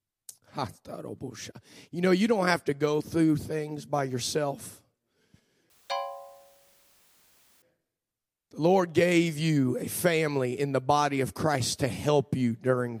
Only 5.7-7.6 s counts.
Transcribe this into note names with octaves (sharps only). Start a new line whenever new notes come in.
C#5 F5 G5 B5 C6